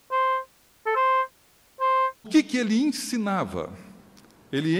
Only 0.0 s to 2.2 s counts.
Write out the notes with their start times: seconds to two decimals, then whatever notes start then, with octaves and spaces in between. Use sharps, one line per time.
0.11 C5
0.86 A4
0.96 C5
1.80 C5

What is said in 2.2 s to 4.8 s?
que que ele ensinava? Ele